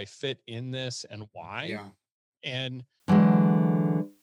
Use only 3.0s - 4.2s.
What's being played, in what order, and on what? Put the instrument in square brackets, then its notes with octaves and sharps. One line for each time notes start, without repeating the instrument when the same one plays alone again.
[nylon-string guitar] D3 E3 F#3 G#3